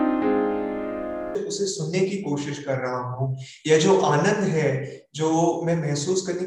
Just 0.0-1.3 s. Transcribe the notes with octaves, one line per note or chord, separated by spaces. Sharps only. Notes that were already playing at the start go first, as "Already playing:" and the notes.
Already playing: C4 D4 D#4 F4
G#3 C4